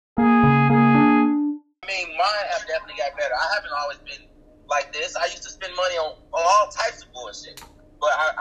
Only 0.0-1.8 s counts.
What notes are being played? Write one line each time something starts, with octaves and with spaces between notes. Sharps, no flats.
A#3 G#4
C#3
A#3 G#4
D4